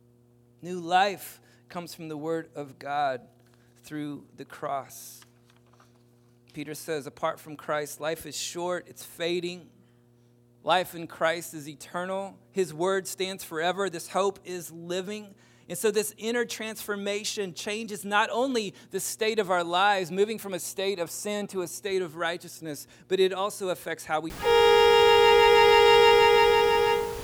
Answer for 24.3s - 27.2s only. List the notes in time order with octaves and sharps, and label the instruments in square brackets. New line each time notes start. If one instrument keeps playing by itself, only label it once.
[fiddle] G#4 A#4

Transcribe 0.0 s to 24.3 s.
New life comes from the Word of God through the cross. Peter says, apart from Christ, life is short, it's fading. Life in Christ is eternal. His word stands forever. This hope is living. And so, this inner transformation changes not only the state of our lives, moving from a state of sin to a state of righteousness, but it also affects how we